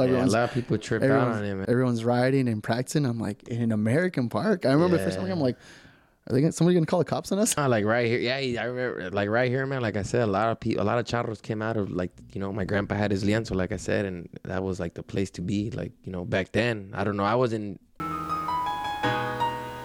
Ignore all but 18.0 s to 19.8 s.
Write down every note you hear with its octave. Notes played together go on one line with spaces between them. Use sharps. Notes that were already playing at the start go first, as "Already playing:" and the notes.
Already playing: E2 D#3 G#3 E6
D#6
D#6
B5
G#5
G#5
B2 G#3 D#4 G#5
A#5